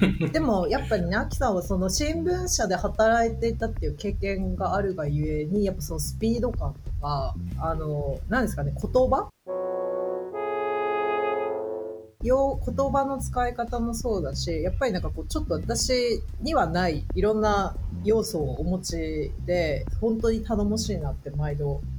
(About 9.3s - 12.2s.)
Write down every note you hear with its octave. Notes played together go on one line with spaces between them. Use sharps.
F2 B2 F#3
F2 A2 G#4